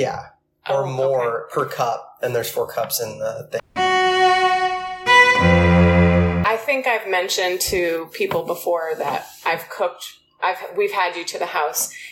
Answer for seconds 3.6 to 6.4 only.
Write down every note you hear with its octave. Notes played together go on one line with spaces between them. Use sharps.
F#4
B4
F2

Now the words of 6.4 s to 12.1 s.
I think I've mentioned to people before that I've cooked. I've we've had you to the house,